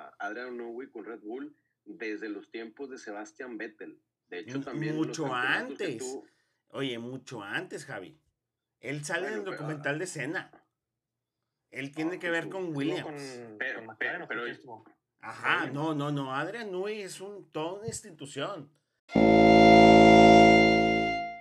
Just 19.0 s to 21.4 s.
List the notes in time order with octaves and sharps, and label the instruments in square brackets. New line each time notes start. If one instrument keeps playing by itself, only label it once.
[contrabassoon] A1 [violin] F5